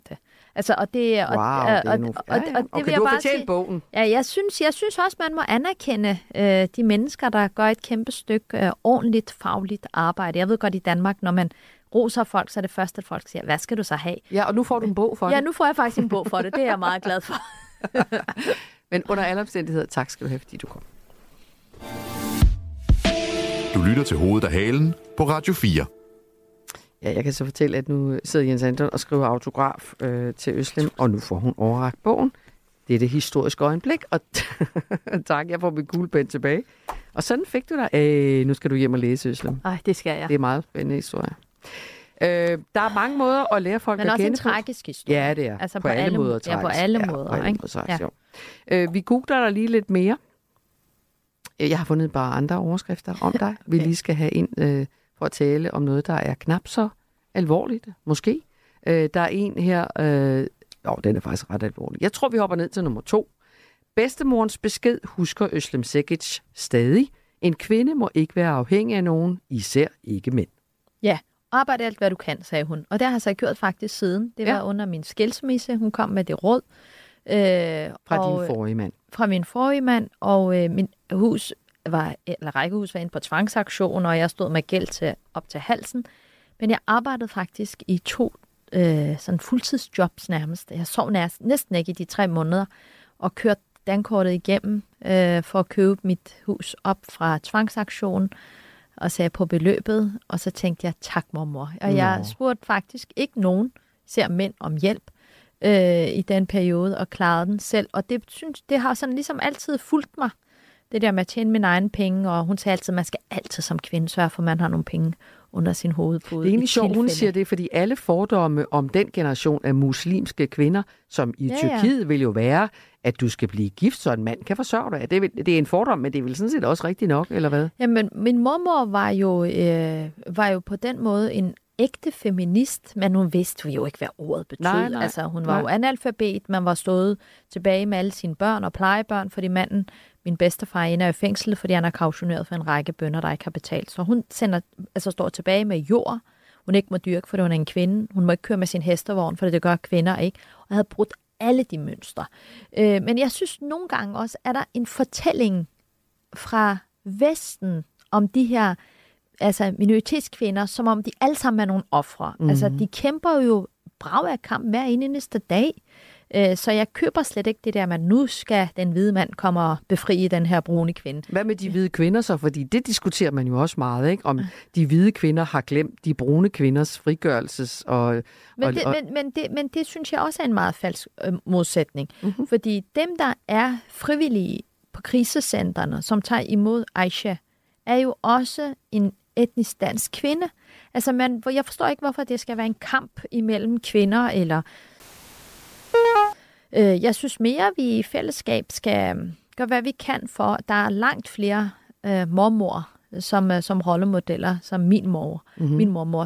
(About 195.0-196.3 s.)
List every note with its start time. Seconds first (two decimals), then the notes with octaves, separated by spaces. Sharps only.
195.94 A#4
196.05 A#4
196.15 G#4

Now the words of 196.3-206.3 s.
øh, jeg synes mere, at vi i fællesskab skal øh, gøre, hvad vi kan for, at der er langt flere øh, mormor som, øh, som rollemodeller, som min mor, Mhm. mm-hmm. min mormor.